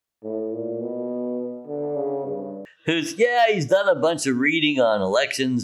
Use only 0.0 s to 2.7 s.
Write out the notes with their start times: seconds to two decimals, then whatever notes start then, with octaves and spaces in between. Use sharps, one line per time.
0.24 A2
0.53 A#2
0.81 B2
1.67 D3
1.96 C#3
2.26 G2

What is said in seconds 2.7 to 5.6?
who's yeah he's done a bunch of reading on elections.